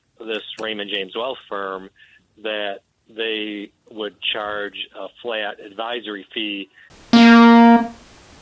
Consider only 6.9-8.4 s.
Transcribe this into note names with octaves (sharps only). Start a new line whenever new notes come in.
A#3